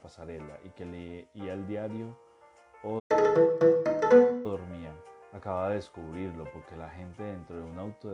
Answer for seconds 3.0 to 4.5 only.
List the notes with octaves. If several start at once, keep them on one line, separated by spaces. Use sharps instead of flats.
D#4 A4
G#4
A4
E3
E3
D#4
A4
B3 B4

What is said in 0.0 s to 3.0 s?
pasarela y que leía el diario o